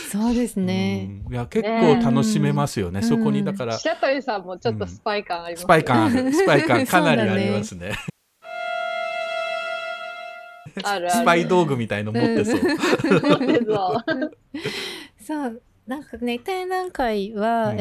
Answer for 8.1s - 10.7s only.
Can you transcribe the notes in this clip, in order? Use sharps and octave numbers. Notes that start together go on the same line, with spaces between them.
E5 F5